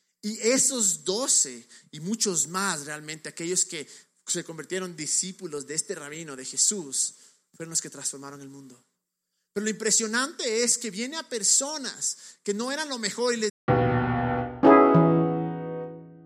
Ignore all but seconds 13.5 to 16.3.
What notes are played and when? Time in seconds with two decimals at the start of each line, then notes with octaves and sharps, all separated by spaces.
13.68 A#1 D#2 B2
14.63 B3 C#4 D#4 E4 F#4 G#4
14.95 E3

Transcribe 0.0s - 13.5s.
Y esos doce y muchos más realmente, aquellos que se convirtieron discípulos de este rabino, de Jesús, fueron los que transformaron el mundo. Pero lo impresionante es que viene a personas que no eran lo mejor y les